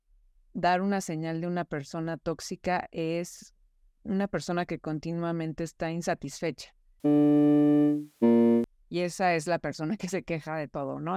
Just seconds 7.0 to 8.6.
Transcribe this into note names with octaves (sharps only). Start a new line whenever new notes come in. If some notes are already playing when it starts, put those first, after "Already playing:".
D3
A#2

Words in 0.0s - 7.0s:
dar una señal de una persona tóxica, es una persona que continuamente está insatisfecha